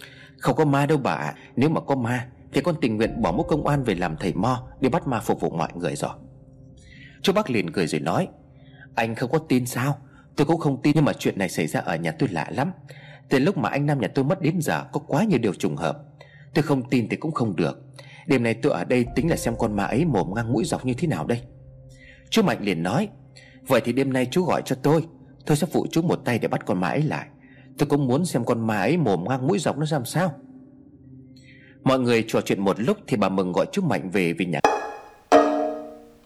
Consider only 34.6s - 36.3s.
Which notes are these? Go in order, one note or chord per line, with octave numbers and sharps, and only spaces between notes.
G#5
D3 A#3 D#5